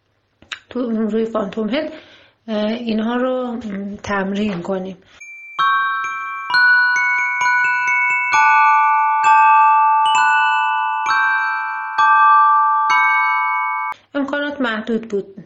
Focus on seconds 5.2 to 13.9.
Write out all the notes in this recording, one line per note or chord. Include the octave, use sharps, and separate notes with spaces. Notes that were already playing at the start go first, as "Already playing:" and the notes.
Already playing: D7
C#6 E6 G6
D7
B5 F#6
C#7
D7
B5 F#6 D7
E7
C#7
E7
A5 D6 F#6 D7
A5 D6 G6 E7
F#7
B5 F#6 E7
C#6 E6 G6 D7
A5 D6 G6
B5 E6 G6 C#7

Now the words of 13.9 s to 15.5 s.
امکانات محدود بود.